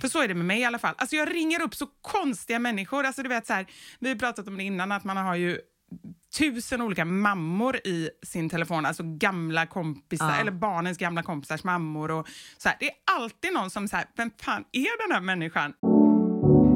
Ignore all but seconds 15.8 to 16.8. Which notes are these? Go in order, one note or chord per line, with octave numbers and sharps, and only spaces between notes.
F#3 A3 D4
D2 D3 F#3 B3 D4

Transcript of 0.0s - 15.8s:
För så är det med mig i alla fall. Alltså jag ringer upp så konstiga människor. Alltså du vet så här, vi har pratat om det innan, att man har ju tusen olika mammor i sin telefon, alltså gamla kompisar, Ja. eller barnens gamla kompisars mammor. Och så här. Det är alltid någon som säger, vem fan är den här människan?